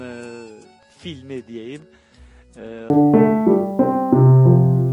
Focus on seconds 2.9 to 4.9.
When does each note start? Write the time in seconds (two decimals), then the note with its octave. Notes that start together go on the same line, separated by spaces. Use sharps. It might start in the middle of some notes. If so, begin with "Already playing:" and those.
Already playing: D3
3.14 A3
3.46 G3
3.79 C4
4.12 C3
4.45 F3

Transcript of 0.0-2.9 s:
e, filmi diyeyim. E,